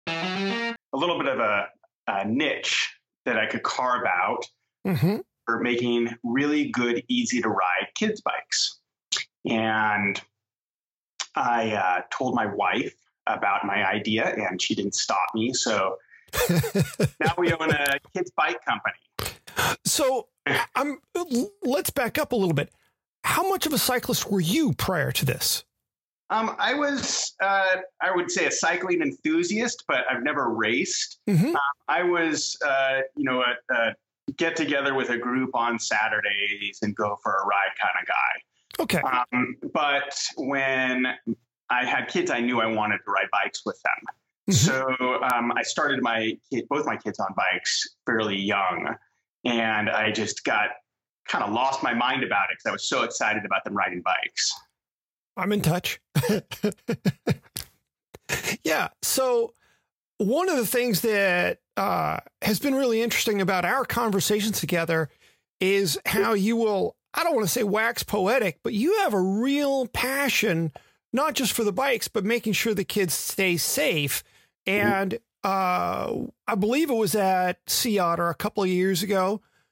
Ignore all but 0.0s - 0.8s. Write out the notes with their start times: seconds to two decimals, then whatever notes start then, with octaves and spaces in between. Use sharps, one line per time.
0.08 E3
0.23 F#3
0.36 G3
0.50 A#3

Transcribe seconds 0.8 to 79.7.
a little bit of a, a niche that I could carve out Mm-hmm. for making really good, easy to ride kids bikes. And I uh, told my wife about my idea, and she didn't stop me. So now we own a kids bike company. So I'm let's back up a little bit. How much of a cyclist were you prior to this? Um, I was, uh, I would say, a cycling enthusiast, but I've never raced. Mm-hmm. I was, uh, you know, a, a get together with a group on Saturdays and go for a ride kind of guy. Okay. Um, but when I had kids, I knew I wanted to ride bikes with them. Mhm. So um, I started my kid, both my kids on bikes fairly young, and I just got kind of lost my mind about it because I was so excited about them riding bikes. I'm in touch. yeah. So one of the things that uh, has been really interesting about our conversations together is how you will, I don't want to say wax poetic, but you have a real passion, not just for the bikes, but making sure the kids stay safe. And uh, I believe it was at Sea Otter a couple of years ago.